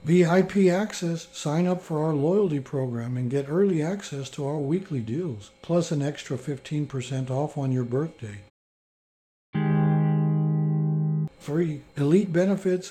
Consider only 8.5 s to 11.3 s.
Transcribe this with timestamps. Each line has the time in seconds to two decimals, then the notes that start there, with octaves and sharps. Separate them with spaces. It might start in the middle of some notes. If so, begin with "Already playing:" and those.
9.55 D#3 G#3 G4